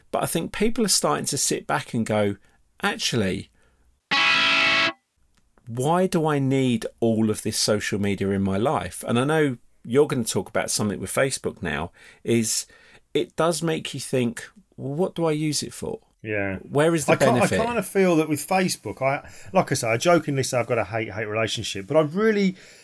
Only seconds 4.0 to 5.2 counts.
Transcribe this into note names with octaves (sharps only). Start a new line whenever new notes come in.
C#4 E4